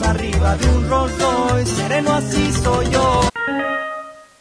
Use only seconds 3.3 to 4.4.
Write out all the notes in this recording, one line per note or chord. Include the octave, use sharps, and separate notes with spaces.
A#4
C#4
D#5